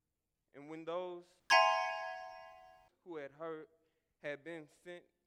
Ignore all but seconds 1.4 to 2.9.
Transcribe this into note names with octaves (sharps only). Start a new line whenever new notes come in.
E5 F#5 G#5 A#5 C6 G#6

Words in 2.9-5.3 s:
who had heard had been sent